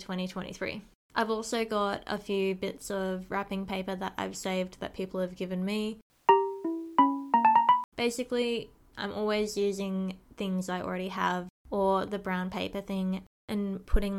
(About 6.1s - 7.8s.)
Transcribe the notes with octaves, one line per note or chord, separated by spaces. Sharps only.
G4 A#5
E4
C#4 B5
A#3 A#5
A5
A#5
B5